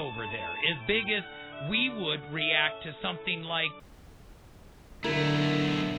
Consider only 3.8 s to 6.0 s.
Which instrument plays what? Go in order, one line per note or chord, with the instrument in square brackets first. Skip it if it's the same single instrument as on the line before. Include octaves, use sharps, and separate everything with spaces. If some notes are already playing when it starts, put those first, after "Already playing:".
[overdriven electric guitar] B1 A3 [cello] D3 [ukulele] E4 A#4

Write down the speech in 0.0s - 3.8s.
over there. As big as we would react to something like